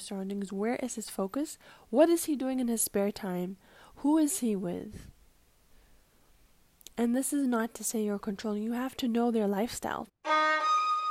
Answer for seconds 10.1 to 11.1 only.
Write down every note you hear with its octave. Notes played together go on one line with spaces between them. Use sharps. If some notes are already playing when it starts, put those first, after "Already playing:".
D#4
D#6